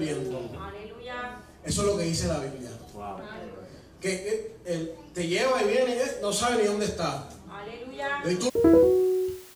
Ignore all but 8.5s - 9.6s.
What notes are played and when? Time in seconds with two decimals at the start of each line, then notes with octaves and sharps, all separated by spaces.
8.55 A#4
8.64 E4
8.73 B4
8.82 F#4